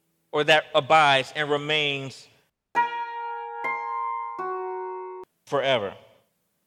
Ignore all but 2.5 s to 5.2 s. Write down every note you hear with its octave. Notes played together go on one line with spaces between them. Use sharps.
A#4 G#5
C6
F#4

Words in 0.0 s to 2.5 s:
or that abides and remains